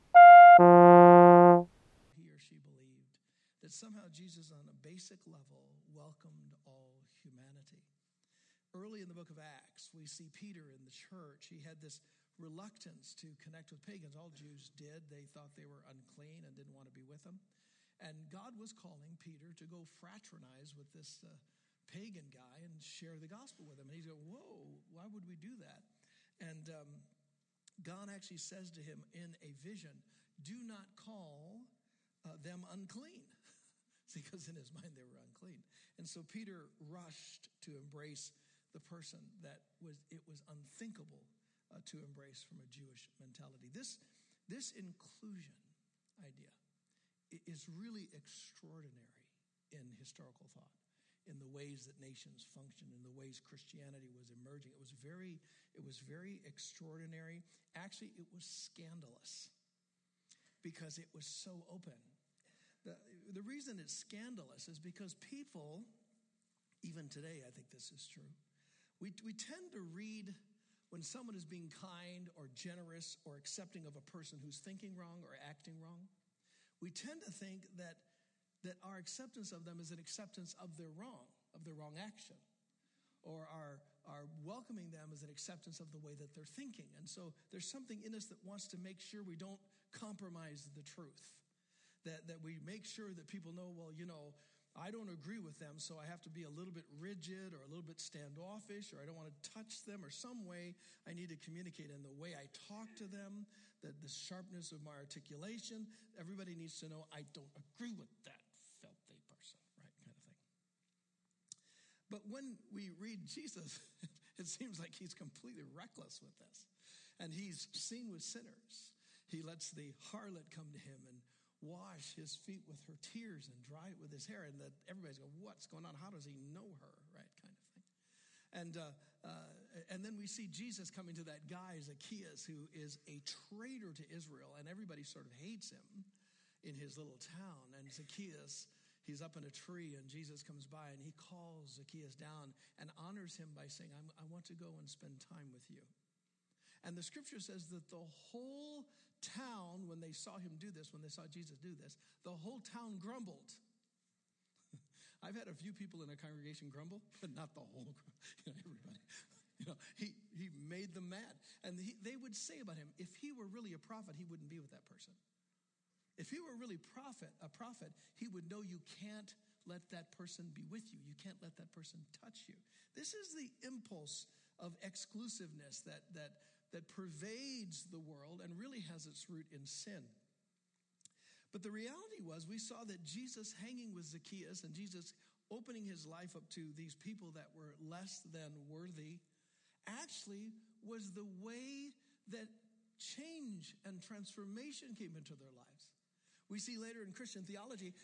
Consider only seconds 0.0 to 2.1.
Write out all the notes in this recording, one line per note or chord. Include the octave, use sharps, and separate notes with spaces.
F5
F3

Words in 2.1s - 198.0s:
he or she believed that somehow Jesus on a basic level welcomed all humanity early in the book of Acts, we see Peter in the church. He had this reluctance to connect with pagans. All Jews did. They thought they were unclean and didn't want to be with them. And God was calling Peter to go fraternize with this uh, pagan guy and share the gospel with him. And he's going, Whoa, why would we do that? And um, God actually says to him in a vision, Do not call uh, them unclean. because in his mind they were unclean. And so Peter rushed to embrace the person that was it was unthinkable uh, to embrace from a Jewish mentality. This this inclusion idea is really extraordinary in historical thought in the ways that nations function in the ways christianity was emerging. It was very it was very extraordinary. Actually it was scandalous because it was so open. The, the reason it's scandalous is because people even today i think this is true we, we tend to read when someone is being kind or generous or accepting of a person who's thinking wrong or acting wrong. We tend to think that, that our acceptance of them is an acceptance of their wrong, of their wrong action, or our, our welcoming them is an acceptance of the way that they're thinking. And so there's something in us that wants to make sure we don't compromise the truth, that, that we make sure that people know, well, you know, I don't agree with them, so I have to be a little bit rigid or a little bit standoffish, or I don't want to touch them, or some way I need to communicate in the way I talk to them, the, the sharpness of my articulation. Everybody needs to know I don't agree with that filthy person, right? Kind of thing. But when we read Jesus, it seems like he's completely reckless with this. And he's seen with sinners. He lets the harlot come to him and wash his feet with her tears and dry it with his hair. And that everybody's going, what's going on? How does he know her? Right, kind of thing. And, uh, uh, and then we see Jesus coming to that guy, Zacchaeus, who is a traitor to Israel, and everybody sort of hates him in his little town. And Zacchaeus, he's up in a tree, and Jesus comes by and he calls Zacchaeus down and honors him by saying, I want to go and spend time with you. And the scripture says that the whole town, when they saw him do this, when they saw Jesus do this, the whole town grumbled. I've had a few people in a congregation grumble, but not the whole, you know, everybody. You know, he, he made them mad. And he, they would say about him, if he were really a prophet, he wouldn't be with that person. If he were really prophet, a prophet, he would know you can't let that person be with you. You can't let that person touch you. This is the impulse of exclusiveness that, that, that pervades the world and really has its root in sin. But the reality was, we saw that Jesus hanging with Zacchaeus and Jesus opening his life up to these people that were less than worthy actually was the way that change and transformation came into their lives. We see later in Christian theology